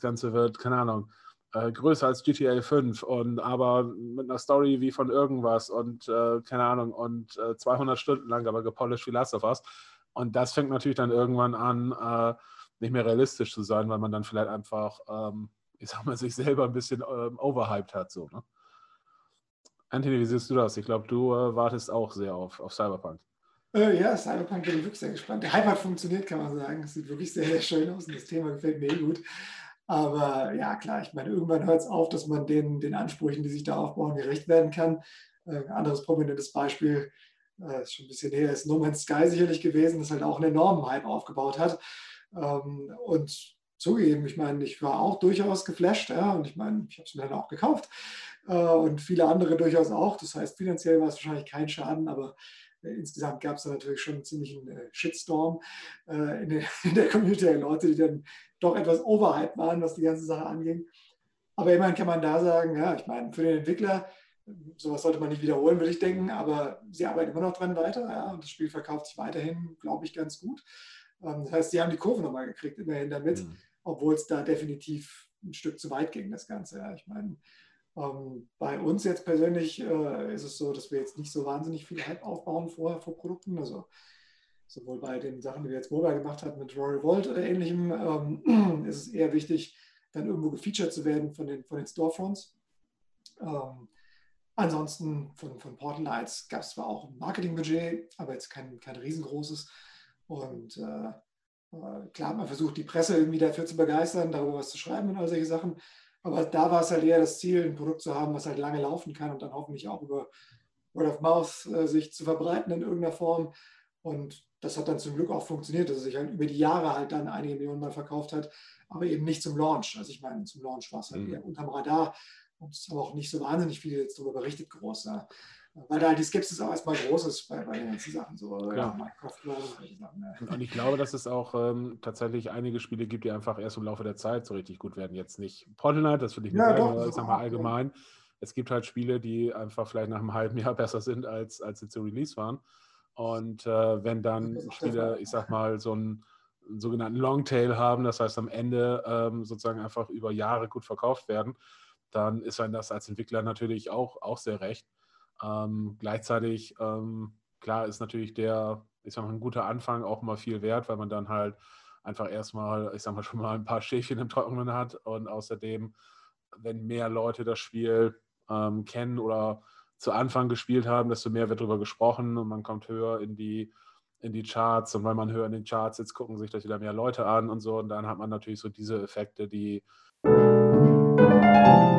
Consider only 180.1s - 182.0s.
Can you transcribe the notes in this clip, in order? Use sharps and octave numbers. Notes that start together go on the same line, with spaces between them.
B2 G#3 B3 D4 A4
D3 A3 D4
G#2 G#3 D4 B4
D5
F5
G#5
C3 F3 B3 E4 A5